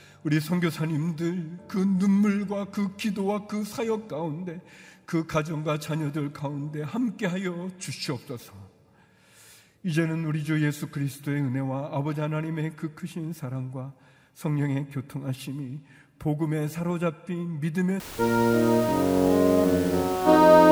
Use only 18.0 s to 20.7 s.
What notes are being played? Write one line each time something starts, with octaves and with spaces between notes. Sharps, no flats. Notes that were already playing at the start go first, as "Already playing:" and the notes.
A#2 A#4
D#4
F#2 C#3
G#3
F2
F#3
F2 D#4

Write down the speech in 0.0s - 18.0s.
우리 선교사님들 그 눈물과 그 기도와 그 사역 가운데 그 가정과 자녀들 가운데 함께하여 주시옵소서. 이제는 우리 주 예수 그리스도의 은혜와 아버지 하나님의 그 크신 사랑과 성령의 교통하심이 복음에 사로잡힌 믿음의